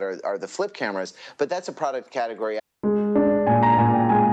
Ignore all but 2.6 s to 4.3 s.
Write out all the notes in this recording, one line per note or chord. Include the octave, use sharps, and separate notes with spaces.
G#3
D4
A#2 G#5
A#5
A#2 G#5
G5
G#3 G#5